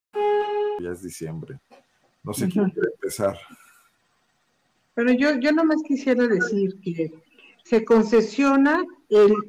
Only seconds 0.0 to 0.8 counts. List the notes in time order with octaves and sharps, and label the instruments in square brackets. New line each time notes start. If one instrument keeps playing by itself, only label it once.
[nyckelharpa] G#4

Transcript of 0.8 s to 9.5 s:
Ya es diciembre. No sé uh -huh. quién quiere empezar. Pero yo, yo nomás quisiera decir que se concesiona el